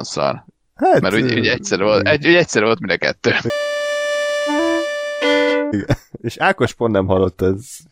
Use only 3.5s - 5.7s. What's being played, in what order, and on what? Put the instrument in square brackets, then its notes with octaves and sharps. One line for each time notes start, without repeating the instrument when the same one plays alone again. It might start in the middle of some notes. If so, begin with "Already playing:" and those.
Already playing: [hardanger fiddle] D5
[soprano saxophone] D4
E4
[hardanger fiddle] D4 [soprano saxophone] B4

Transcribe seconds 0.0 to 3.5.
szar. Hát, Mert ugye, ugye egyszer volt, egy, ugye egyszer volt mind a kettő.